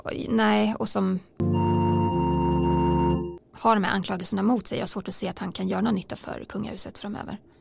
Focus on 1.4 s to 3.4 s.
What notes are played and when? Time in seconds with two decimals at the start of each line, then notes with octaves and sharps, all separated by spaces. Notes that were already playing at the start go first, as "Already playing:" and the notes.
Already playing: G2 D3 F3 A#3 F4
1.54 A#5
2.07 D2 D3 F3 C4 F4
2.61 A#5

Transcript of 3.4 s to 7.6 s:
har de här anklagelserna mot sig. Jag har svårt att se att han kan göra någon nytta för kungahuset framöver.